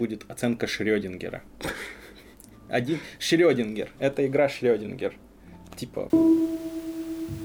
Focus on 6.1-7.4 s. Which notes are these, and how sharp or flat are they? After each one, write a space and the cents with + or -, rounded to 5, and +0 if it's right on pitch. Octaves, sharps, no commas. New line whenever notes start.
E4 -20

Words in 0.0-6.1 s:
будет оценка Шрёдингера. Один Шрёдингер. Это игра Шрёдингер. Типа,